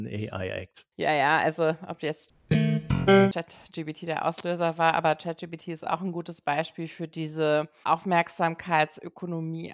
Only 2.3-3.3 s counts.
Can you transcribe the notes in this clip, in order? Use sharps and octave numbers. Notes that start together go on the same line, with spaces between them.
D#3 E3 A3
F1
B2 G3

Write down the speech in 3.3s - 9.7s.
ChatGPT der Auslöser war, aber ChatGPT ist auch ein gutes Beispiel für diese Aufmerksamkeitsökonomie